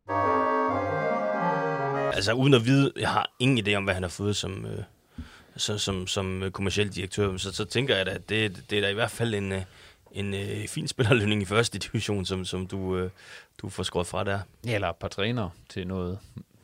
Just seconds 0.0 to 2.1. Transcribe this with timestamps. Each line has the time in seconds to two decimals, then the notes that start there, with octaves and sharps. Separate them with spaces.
0.08 G2 D#4 G4 C#5
0.24 F2
0.38 F2
0.69 G2 C#4 G4 C5 F5
0.80 G2
0.89 D#3
1.00 G#3
1.10 A#3
1.20 G#3
1.31 A#3 C#4 G4
1.40 F3
1.51 D#3
1.61 D#3
1.75 C#3
1.91 C#4 G#4 D#5